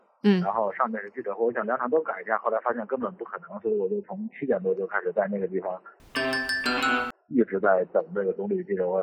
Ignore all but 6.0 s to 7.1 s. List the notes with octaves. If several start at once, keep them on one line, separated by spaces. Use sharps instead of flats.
C3 G6 A6
G6 A6
G6 A6
B2 F6 G6
C3
E6 F#6
B2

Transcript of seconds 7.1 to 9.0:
一直在等这个总理记者会。